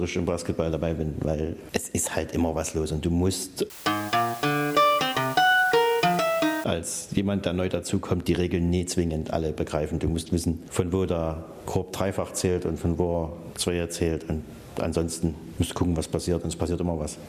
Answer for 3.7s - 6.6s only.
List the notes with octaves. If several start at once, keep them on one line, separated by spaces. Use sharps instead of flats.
G#2
A#2
D3
D5
C4
C3
F#5
A#4
F3
E5
D#4